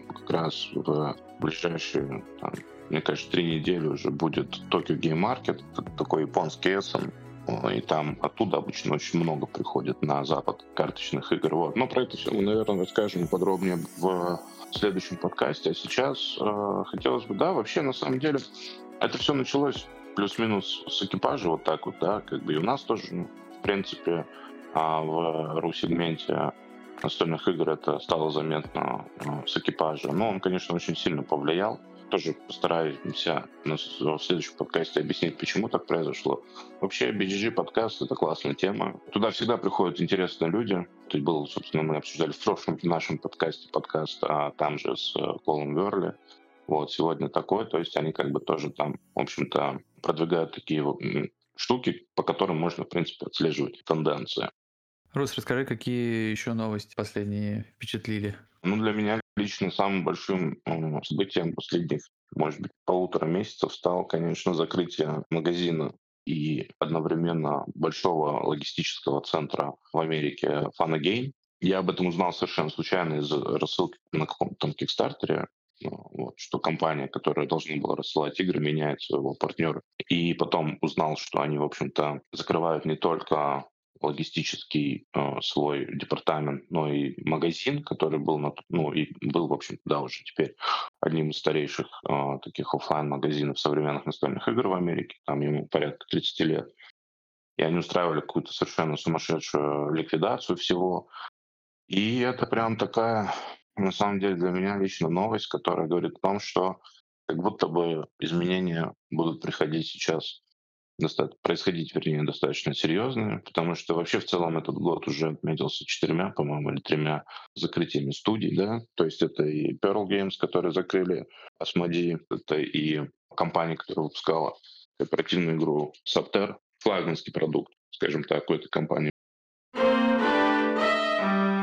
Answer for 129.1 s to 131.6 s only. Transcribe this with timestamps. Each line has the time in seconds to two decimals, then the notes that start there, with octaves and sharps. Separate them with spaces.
129.75 A#3 C4 C5
130.19 A3 D4 G4 B4
130.78 D#5 E5
131.19 G3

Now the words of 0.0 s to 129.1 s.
как раз в ближайшие, там, мне кажется, три недели уже будет Game Market, такой японский эссен, и там оттуда обычно очень много приходит на запад карточных игр. Вот. Но про это все мы, наверное, расскажем подробнее в следующем подкасте. А сейчас э, хотелось бы, да, вообще на самом деле это все началось плюс-минус с экипажа вот так вот, да, как бы и у нас тоже, ну, в принципе, а в ру-сегменте настольных игр это стало заметно а, с экипажа. Но он, конечно, очень сильно повлиял. Тоже постараемся в следующем подкасте объяснить, почему так произошло. Вообще, BGG подкаст— это классная тема. Туда всегда приходят интересные люди. Тут был, собственно, мы обсуждали в прошлом нашем подкасте подкаст, а там же с Колом Верли. Вот, сегодня такой, то есть они как бы тоже там, в общем-то, продвигают такие штуки, по которым можно, в принципе, отслеживать тенденции. Рус, расскажи, какие еще новости последние впечатлили? Ну, для меня лично самым большим э, событием последних, может быть, полутора месяцев стало, конечно, закрытие магазина и одновременно большого логистического центра в Америке Fanagain. Я об этом узнал совершенно случайно из рассылки на каком-то Кикстартере. Ну, вот, что компания, которая должна была рассылать игры, меняет своего партнера. И потом узнал, что они, в общем-то, закрывают не только логистический э, свой департамент, но и магазин, который был, на, ну, и был, в общем да, уже теперь одним из старейших э, таких офлайн магазинов современных настольных игр в Америке. Там ему порядка 30 лет. И они устраивали какую-то совершенно сумасшедшую ликвидацию всего. И это прям такая на самом деле для меня лично новость, которая говорит о том, что как будто бы изменения будут приходить сейчас происходить, вернее, достаточно серьезные, потому что вообще в целом этот год уже отметился четырьмя, по-моему, или тремя закрытиями студий, да, то есть это и Pearl Games, которые закрыли Asmodee, это и компания, которая выпускала кооперативную игру Subter, флагманский продукт, скажем так, у этой компании